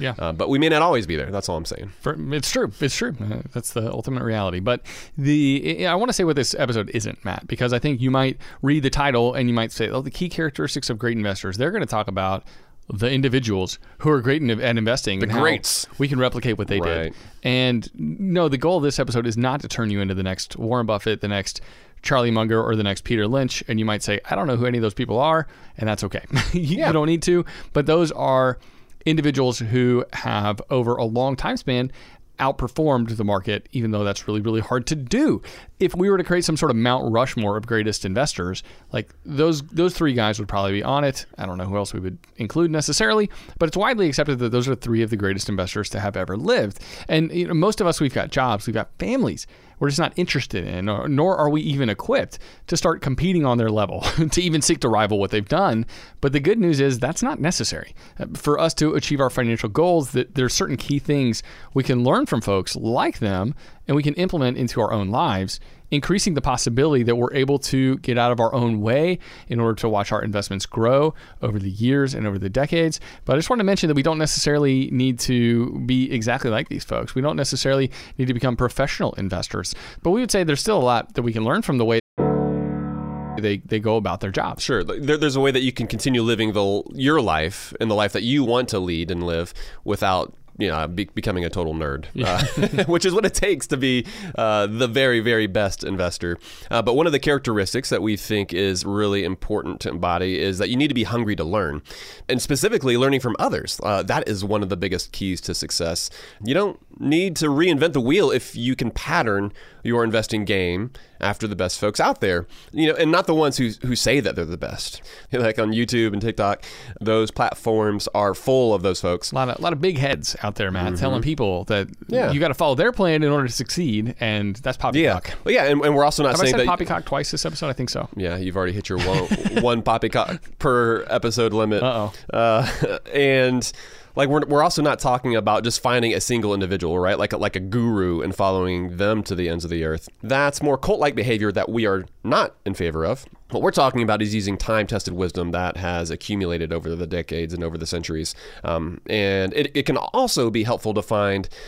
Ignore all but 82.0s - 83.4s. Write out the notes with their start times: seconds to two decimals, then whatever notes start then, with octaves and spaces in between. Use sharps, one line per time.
82.18 D2 D3 F#3 A3 B4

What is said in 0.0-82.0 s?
Yeah. Uh, but we may not always be there. That's all I'm saying. For, it's true. It's true. Uh, That's the ultimate reality. But the I want to say what this episode isn't, Matt, because I think you might read the title and you might say, "Oh, the key characteristics of great investors." They're going to talk about the individuals who are great in, at investing. The greats. We can replicate what they Right. did. And no, the goal of this episode is not to turn you into the next Warren Buffett, the next Charlie Munger, or the next Peter Lynch. And you might say, I don't know who any of those people are, and that's okay. you you don't need to. But those are individuals who have over a long time span outperformed the market, even though that's really, really hard to do. If we were to create some sort of Mount Rushmore of greatest investors, like those those three guys would probably be on it. I don't know who else we would include necessarily, but it's widely accepted that those are three of the greatest investors to have ever lived. And you know, most of us, we've got jobs, we've got families. We're just not interested in, or, nor are we even equipped to start competing on their level, to even seek to rival what they've done. But the good news is that's not necessary. Uh, For us to achieve our financial goals, that there's certain key things we can learn from folks like them and we can implement into our own lives, increasing the possibility that we're able to get out of our own way in order to watch our investments grow over the years and over the decades. But I just want to mention that we don't necessarily need to be exactly like these folks. We don't necessarily need to become professional investors. But we would say there's still a lot that we can learn from the way